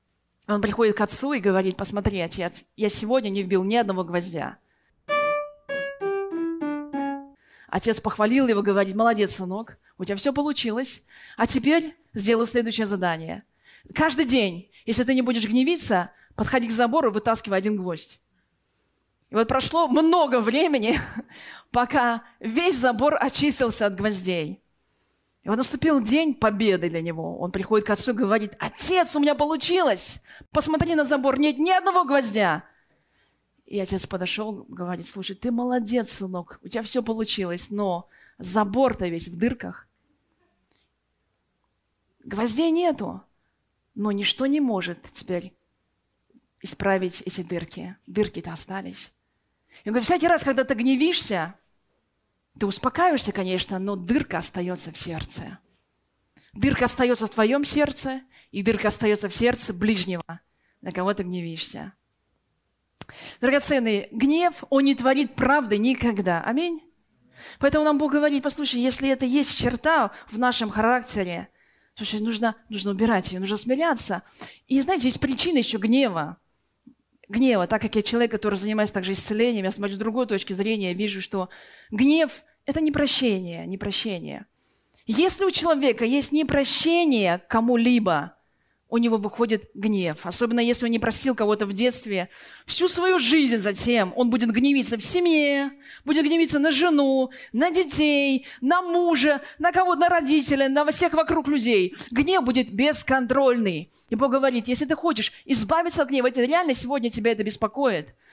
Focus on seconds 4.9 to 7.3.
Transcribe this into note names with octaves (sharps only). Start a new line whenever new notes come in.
D5
C#5
G4
E4
D4
C#4